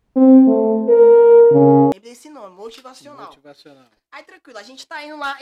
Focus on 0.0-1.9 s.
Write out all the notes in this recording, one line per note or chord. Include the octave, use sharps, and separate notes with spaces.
C4
A3
A#4
C#3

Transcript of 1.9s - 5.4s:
Lembra desse nome, motivacional. Motivacional. Aí tranquilo, a gente tá indo lá.